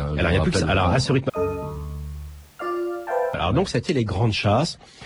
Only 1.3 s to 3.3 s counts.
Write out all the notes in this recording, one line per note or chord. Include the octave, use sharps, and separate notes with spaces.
C#2 F#2 A4 D#5 D#6
D2
F4 D5 F5 F6
B4 C5 E5 F5 G5 A5